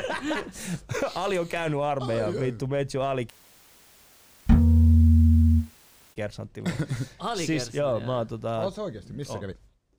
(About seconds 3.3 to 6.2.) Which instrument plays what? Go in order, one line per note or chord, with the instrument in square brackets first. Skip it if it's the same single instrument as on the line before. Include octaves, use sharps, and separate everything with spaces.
[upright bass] E2 A#3